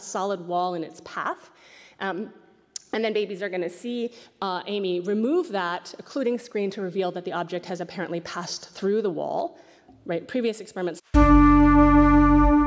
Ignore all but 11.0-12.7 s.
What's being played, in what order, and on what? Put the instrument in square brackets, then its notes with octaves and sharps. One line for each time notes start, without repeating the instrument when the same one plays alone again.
[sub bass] F#1 [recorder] D4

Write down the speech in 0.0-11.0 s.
solid wall in its path. Um, and then babies are going to see uh, Amy remove that occluding screen to reveal that the object has apparently passed through the wall right? Previous experiments